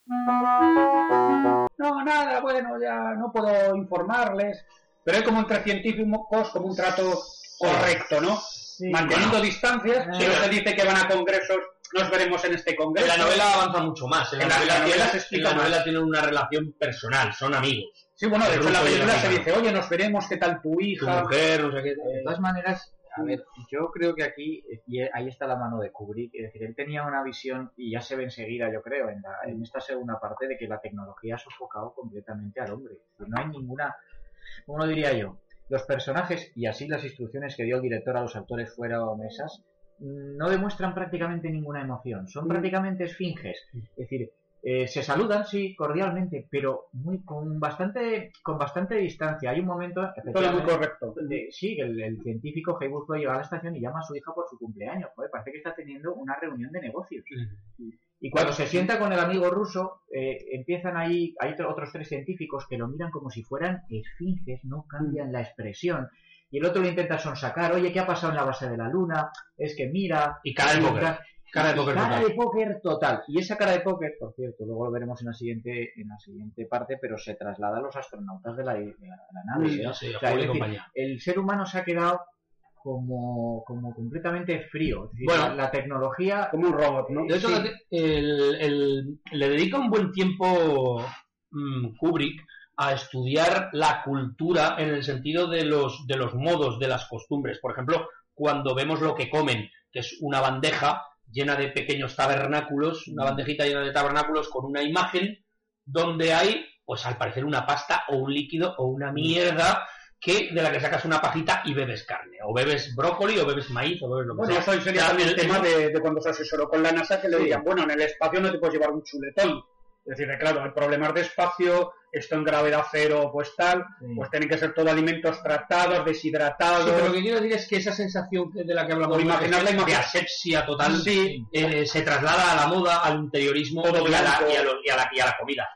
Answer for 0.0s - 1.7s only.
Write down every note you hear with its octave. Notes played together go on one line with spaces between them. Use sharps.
B3
B3
B3
E4
C#4
E4
B2
C#4
B2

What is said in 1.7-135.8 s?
No, nada, bueno, ya no puedo informarles. Pero hay como entre científicos como un trato correcto, ¿no? Manteniendo distancias, si no se dice que van a congresos, nos veremos en este En congreso. la novela avanza mucho más. En la, En la- novela, la novela tiene- se en explica la novela más. tienen una relación personal, son amigos. Sí, bueno, de hecho en la película se dice, oye, nos veremos, ¿qué tal tu Tu hija? mujer, no sé qué. De todas maneras, a ver, yo creo que aquí, y ahí está la mano de Kubrick, es decir, él tenía una visión, y ya se ve enseguida, yo creo, en, la- en esta segunda parte, de que la tecnología ha sofocado completamente al hombre. No hay ninguna, ¿cómo lo diría yo? Los personajes, y así las instrucciones que dio el director a los actores fueron esas, no demuestran prácticamente ninguna emoción, son prácticamente esfinges. Es decir, eh, se saludan, sí, cordialmente, pero muy con bastante con bastante distancia. Hay un momento, Todo muy correcto. de- sí, el, el científico Haywood llega a la estación y llama a su hija por su cumpleaños. Joder, parece que está teniendo una reunión de negocios. Y cuando se sienta con el amigo ruso, eh, empiezan ahí, hay otro- otros tres científicos que lo miran como si fueran esfinges, no cambian la expresión. Y el otro le intenta sonsacar, oye, ¿qué ha pasado en la base de la luna? Es que mira... Y cara de póker. ca- Cara de póker cara total. de póker total. Y esa cara de póker, por cierto, luego lo veremos en la siguiente, en la siguiente parte, pero se traslada a los astronautas de la, de la- de la nave. Sí, ¿no? sí, O sea, decir, el ser humano se ha quedado como, como completamente frío. Es decir, Bueno. la, la tecnología Como un robot, ¿no? De hecho, Sí. el- el- le dedica un buen tiempo mm, Kubrick a estudiar la cultura en el sentido de los, de los modos, de las costumbres. Por ejemplo, cuando vemos lo que comen, que es una bandeja llena de pequeños tabernáculos, una bandejita llena de tabernáculos con una imagen donde hay, pues al parecer, una pasta o un líquido o una mierda que de la que sacas una pajita y bebes carne, o bebes brócoli, o bebes maíz, o bebes lo que Bueno, sea. eso sería también el tema de, de cuando se asesoró con la NASA, que le Sí. dirían, bueno, en el espacio no te puedes llevar un chuletón. Es decir, claro, hay problemas de espacio, esto en gravedad cero, pues tal, Sí. pues tienen que ser todo alimentos tratados, Sí, deshidratados. pero lo que quiero decir es que esa sensación de la que hablamos imaginar la de imagen. asepsia total Sí. eh, se traslada a la moda, al interiorismo Todo y a, la, blanco. y, a lo- y a la, y a la comida.